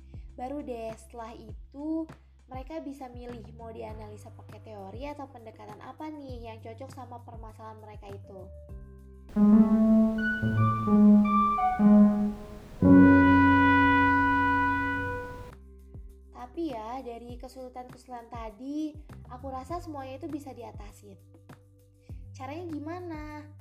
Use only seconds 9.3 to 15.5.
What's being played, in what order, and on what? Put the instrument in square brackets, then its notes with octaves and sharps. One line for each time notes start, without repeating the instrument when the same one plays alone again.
[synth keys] G#3
A3
F#6
A2
D6
G#3
D6
F#5
G#3
[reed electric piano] F#2 C#4 [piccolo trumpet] B4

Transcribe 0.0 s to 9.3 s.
Baru deh setelah itu mereka bisa milih mau dianalisa pakai teori atau pendekatan apa nih yang cocok sama permasalahan mereka itu.